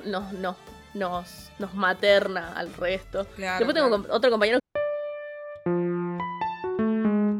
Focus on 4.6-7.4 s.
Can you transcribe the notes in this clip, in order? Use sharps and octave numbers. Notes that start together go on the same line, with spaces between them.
D5
F3
B5
A5
F#4
A3
G#3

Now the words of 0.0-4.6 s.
nos, nos, nos, nos materna al resto. Claro, Después tengo claro. otro compañero